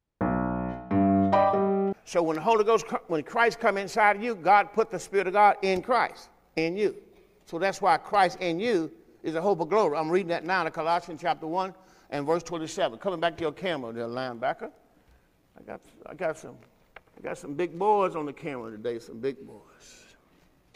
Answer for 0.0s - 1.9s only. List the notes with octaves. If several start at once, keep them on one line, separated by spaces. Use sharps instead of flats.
B1
G2
D5 D#5 G5 B5 D6
G3 D#5